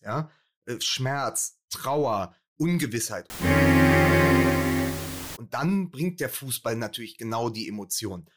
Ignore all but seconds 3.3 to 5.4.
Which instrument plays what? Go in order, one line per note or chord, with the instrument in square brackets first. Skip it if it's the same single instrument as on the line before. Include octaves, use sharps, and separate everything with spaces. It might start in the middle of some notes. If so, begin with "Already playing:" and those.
[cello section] F2 D#3 C4 C#4 F4 G4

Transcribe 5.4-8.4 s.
Und dann bringt der Fußball natürlich genau die Emotion.